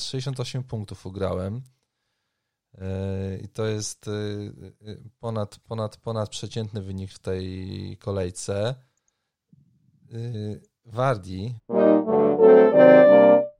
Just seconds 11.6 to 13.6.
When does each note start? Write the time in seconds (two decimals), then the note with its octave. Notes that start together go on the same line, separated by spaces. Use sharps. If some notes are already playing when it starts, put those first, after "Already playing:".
11.70 A#2 G3 A#3 D#4
12.05 G2 D3 F#3 A3
12.38 G2 F#3 A3 C4 A4
12.72 C3 D#3 F#3 C4 D5
13.06 C3 G3 A#3 D4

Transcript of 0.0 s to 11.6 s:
68 punktów ugrałem. E, I to jest e, ponad, ponad, ponad przeciętny wynik w tej kolejce. Wardi